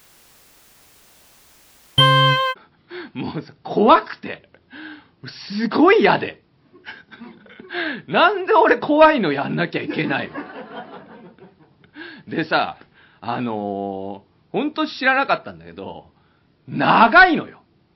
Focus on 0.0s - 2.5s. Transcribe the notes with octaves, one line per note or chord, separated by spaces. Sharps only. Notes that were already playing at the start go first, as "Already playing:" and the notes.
C#3 C5 G7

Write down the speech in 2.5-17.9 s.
もうさ、怖くて。すごい嫌で。なんで俺怖いのやんなきゃいけないの？でさ、あのー、ほんと知らなかったんだけど、長いのよ。